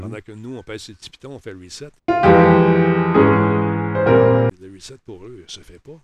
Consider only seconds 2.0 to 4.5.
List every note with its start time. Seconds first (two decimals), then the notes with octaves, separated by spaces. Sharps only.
2.08 F4
2.23 F2 E3 G#3 G4
3.14 G#2 E3 G#3 C#4 G#4
3.95 C5
4.06 A#2 G3 C4 A#4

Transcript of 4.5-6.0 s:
Le reset, pour eux, se fait pas.